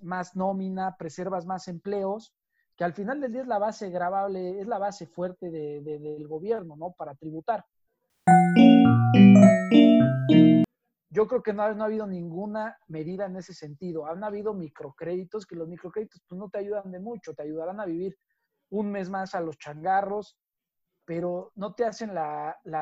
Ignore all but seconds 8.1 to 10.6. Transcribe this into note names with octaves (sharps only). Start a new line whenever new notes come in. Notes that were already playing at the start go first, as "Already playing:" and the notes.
F3 F#5
A#3 C#4
A#2
G3 B3
D#5
F#3 E5
A#3 D4
C3
F3 A#3 D#4